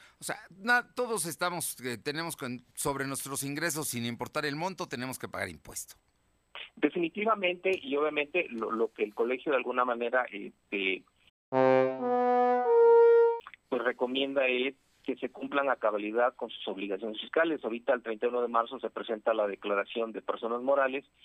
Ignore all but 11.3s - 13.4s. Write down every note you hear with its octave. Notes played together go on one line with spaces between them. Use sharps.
C3
B3
A#4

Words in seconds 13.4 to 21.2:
pues recomienda es que se cumplan a cabalidad con sus obligaciones fiscales. Ahorita el 31 de marzo se presenta la declaración de personas morales